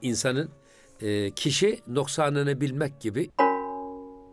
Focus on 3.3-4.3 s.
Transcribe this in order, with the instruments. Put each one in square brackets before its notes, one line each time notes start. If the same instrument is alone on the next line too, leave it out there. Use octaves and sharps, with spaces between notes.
[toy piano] C#4 F#4 A#4 C#5 G#5 B5